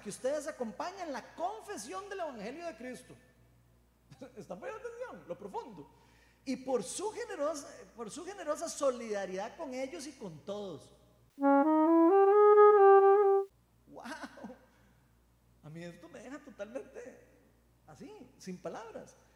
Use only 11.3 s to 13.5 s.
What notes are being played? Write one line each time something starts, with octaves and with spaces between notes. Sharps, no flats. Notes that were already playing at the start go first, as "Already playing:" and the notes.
C#4
D#4
E4
G4
G4
G#4
G#4
G#4
G4
G4
G#4
G4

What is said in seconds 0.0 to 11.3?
que ustedes acompañan la confesión del Evangelio de Cristo. ¿Están poniendo atención? Lo profundo. Y por su, generosa, por su generosa solidaridad con ellos y con todos.